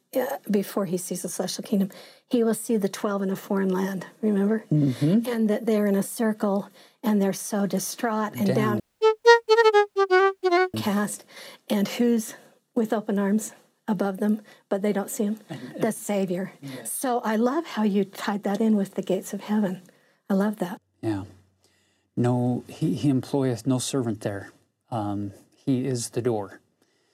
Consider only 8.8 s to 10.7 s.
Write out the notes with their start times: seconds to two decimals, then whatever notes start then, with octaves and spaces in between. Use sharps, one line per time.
9.02 A4
9.25 A#4
9.49 A4
9.56 A#4
9.64 A4
9.73 G#4
9.96 G4
10.10 F#4
10.20 G4
10.43 F#4
10.50 F4
10.57 F#4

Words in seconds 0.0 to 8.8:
uh, before he sees the celestial kingdom, he will see the 12 in a foreign land, remember? Mm-hmm. And that they're in a circle and they're so distraught and Down.